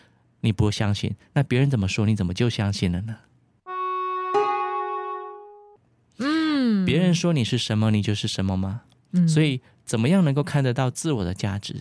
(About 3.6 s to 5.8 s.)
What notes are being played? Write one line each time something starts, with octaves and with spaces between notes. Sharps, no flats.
F#4
G#4